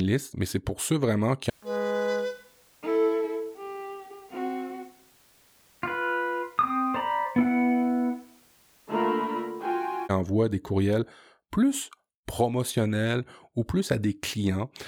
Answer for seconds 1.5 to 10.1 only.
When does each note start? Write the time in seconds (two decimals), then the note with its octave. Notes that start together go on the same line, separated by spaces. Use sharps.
1.65 G#3 B4
2.83 E4 A4
3.57 G4
4.30 C4 F#4
5.83 F4 B4
6.59 C4 D#6
6.94 C5 D5 A#5 B5
7.36 B3 E4 F#5
8.88 D3 A3 A#3 F4 A#4 B5
9.62 F4 F#4 G5 G#5